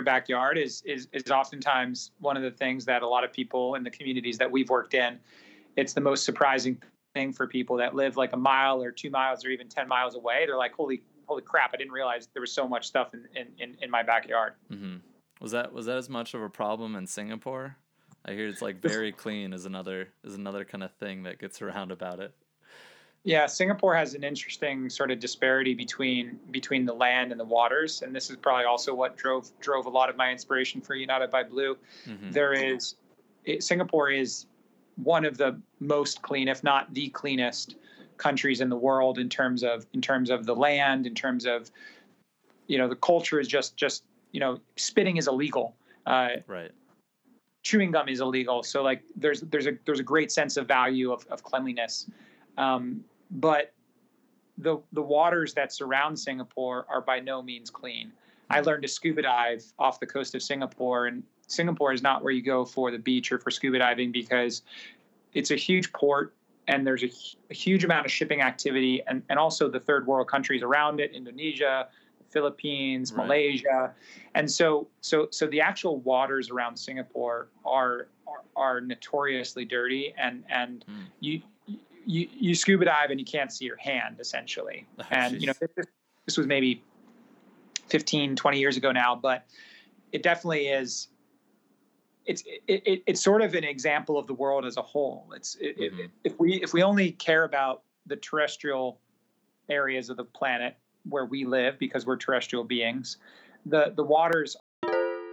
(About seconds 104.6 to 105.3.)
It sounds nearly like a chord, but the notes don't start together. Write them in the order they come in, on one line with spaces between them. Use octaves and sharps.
F4 A4 C5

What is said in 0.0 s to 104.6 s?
backyard is is is oftentimes one of the things that a lot of people in the communities that we've worked in. It's the most surprising thing for people that live like a mile or two miles or even ten miles away. They're like, holy holy crap! I didn't realize there was so much stuff in in, in, my backyard. Mm-hmm. Was that was that as much of a problem in Singapore? I hear it's like very clean is another is another kind of thing that gets around about it. Yeah, Singapore has an interesting sort of disparity between between the land and the waters, and this is probably also what drove drove a lot of my inspiration for United by Blue. Mm-hmm. There is it, Singapore is one of the most clean, if not the cleanest, countries in the world in terms of in terms of the land, in terms of you know the culture is just just you know spitting is illegal. Uh, right. Chewing gum is illegal, so like there's there's a there's a great sense of value of, of cleanliness. Um, but the the waters that surround Singapore are by no means clean. I learned to scuba dive off the coast of Singapore, and Singapore is not where you go for the beach or for scuba diving because it's a huge port and there's a, a huge amount of shipping activity, and, and also the third world countries around it, Indonesia, Philippines, right. Malaysia, and so so so the actual waters around Singapore are are, are notoriously dirty, and and mm. you you, you scuba dive and you can't see your hand essentially. Oh, and, geez. you know, this, this was maybe 15, 20 years ago now, but it definitely is. It's it, it, it's sort of an example of the world as a whole. It's it, mm-hmm. if we if we only care about the terrestrial areas of the planet where we live because we're terrestrial beings, the the waters